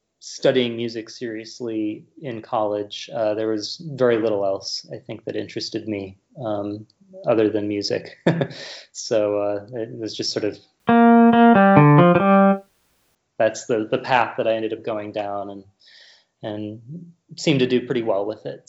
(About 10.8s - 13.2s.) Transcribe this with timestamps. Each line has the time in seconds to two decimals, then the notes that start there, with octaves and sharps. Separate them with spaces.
10.89 A#3
11.33 A#3
11.55 G3
11.76 D3
11.98 F3
12.15 F3
12.20 G3